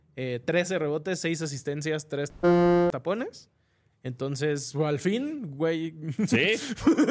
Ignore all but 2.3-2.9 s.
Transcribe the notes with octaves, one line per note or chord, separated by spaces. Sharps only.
F3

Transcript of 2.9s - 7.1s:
tapones. Entonces, al fin, güey, Sí,